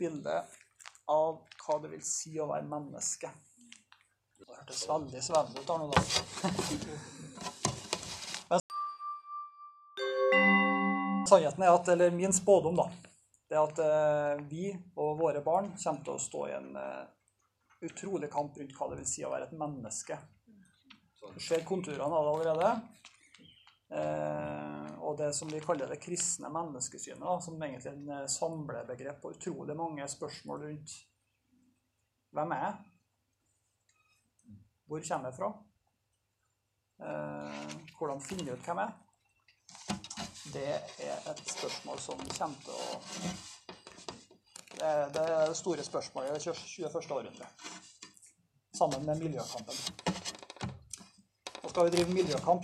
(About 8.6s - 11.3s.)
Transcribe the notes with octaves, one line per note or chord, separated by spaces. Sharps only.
D6
G4 C5 C#6
G3 C#4 B5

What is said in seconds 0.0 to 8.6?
bilde av hva det vil si å være menneske. Det hørtes veldig svevende ut, her nå, da. Men